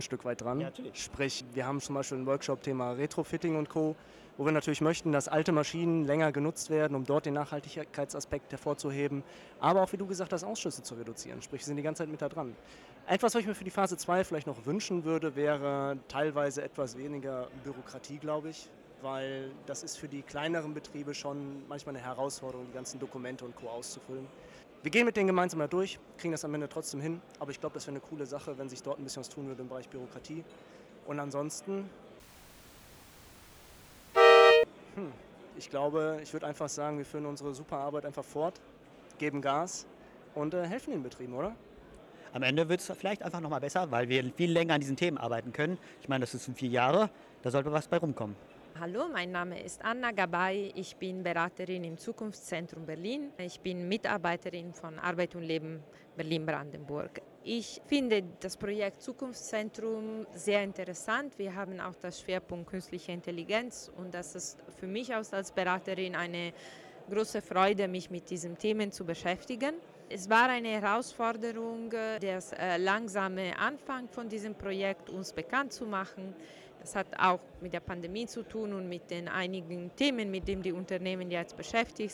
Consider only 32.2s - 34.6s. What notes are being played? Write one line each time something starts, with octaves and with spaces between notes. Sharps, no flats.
G4 A#4 D#5 E5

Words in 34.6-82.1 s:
hm, ich glaube, ich würde einfach sagen, wir führen unsere super Arbeit einfach fort, geben Gas und äh, helfen den Betrieben, oder? Am Ende wird es vielleicht einfach nochmal besser, weil wir viel länger an diesen Themen arbeiten können. Ich meine, das sind vier Jahre, da sollte was bei rumkommen. Hallo, mein Name ist Anna Gabay. Ich bin Beraterin im Zukunftszentrum Berlin. Ich bin Mitarbeiterin von Arbeit und Leben Berlin-Brandenburg. Ich finde das Projekt Zukunftszentrum sehr interessant. Wir haben auch das Schwerpunkt künstliche Intelligenz und das ist für mich als Beraterin eine große Freude, mich mit diesen Themen zu beschäftigen. Es war eine Herausforderung, der äh, langsame Anfang von diesem Projekt uns bekannt zu machen. Das hat auch mit der Pandemie zu tun und mit den einigen Themen, mit denen die Unternehmen jetzt beschäftigt